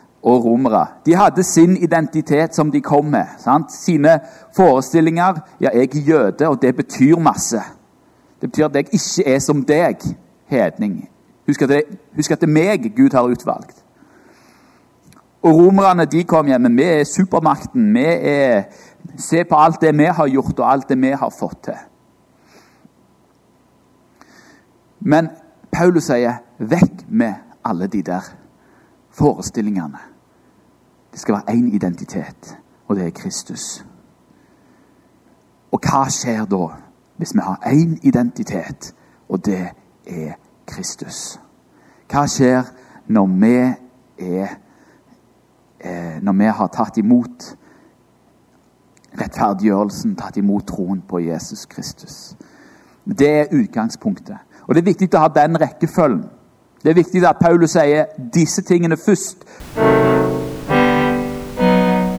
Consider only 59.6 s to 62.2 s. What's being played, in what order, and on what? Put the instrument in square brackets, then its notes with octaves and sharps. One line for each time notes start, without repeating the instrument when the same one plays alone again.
[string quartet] C3 D#3 F#3 A3
D3 G3 B3
F#3 B3 D#4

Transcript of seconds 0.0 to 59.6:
og, romere. De hadde sin identitet som de kom med. Sant? Sine forestillinger. Ja, jeg er jøde, og det betyr masse. Det betyr at jeg ikke er som deg, hedning. Husk at, det, husk at det er meg Gud har utvalgt. Og romerne de kom hjem. Vi er supermakten. Vi er Se på alt det vi har gjort, og alt det vi har fått til. Men Paulus sier 'vekk med alle de der forestillingene'. Det skal være én identitet, og det er Kristus. Og hva skjer da, hvis vi har én identitet, og det er Kristus? Hva skjer når vi er eh, Når vi har tatt imot rettferdiggjørelsen, tatt imot troen på Jesus Kristus. Det er utgangspunktet. Og Det er viktig å ha den rekkefølgen. Det er viktig at Paulus sier disse tingene først,